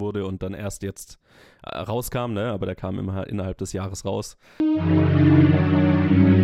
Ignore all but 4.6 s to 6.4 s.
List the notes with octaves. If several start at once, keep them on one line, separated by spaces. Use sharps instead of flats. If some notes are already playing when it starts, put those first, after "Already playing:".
Already playing: D#4
F#2 C#3 E3
D4
F#2 D#3 F#3
G2 D#3 F#3 C#4